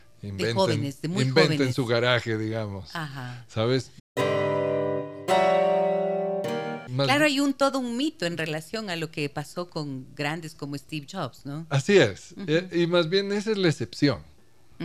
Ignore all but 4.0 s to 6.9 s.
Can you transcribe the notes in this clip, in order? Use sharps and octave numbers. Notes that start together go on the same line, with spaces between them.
G#2 D3 G4 B4 D#5
F3 G3 C#5 E5 F#5 A#5
D#3 A#3